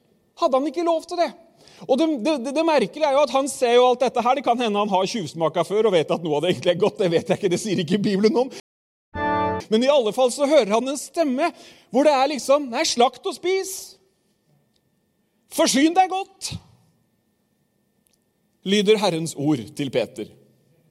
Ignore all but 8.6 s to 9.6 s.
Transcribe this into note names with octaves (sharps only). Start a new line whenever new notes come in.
F#2 A2 D4 A5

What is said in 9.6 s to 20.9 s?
Men i alle fall så hører han en stemme hvor det er liksom Nei, slakt og spis. Forsyn deg godt, lyder Herrens ord til Peter.